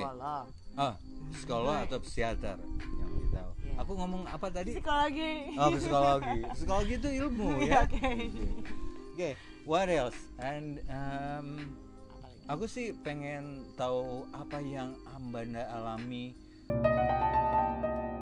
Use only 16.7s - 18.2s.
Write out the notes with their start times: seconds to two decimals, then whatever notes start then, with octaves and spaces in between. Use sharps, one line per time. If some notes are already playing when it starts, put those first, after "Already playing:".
Already playing: C2 A#2 D5
16.84 D#5
16.97 F#5
17.09 G5
17.21 A5
17.33 A5
17.53 A5
17.58 G5
17.83 D#5